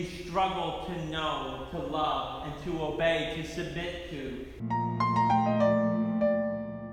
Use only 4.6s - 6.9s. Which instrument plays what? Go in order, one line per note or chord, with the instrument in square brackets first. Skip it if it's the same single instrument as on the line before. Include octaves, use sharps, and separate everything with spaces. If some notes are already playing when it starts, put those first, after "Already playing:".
Already playing: [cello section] A#2 F3 A3
[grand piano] A#5
C6
A#5
G5
D#5
D5
D5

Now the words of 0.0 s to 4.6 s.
struggle to know, to love, and to obey, to submit to.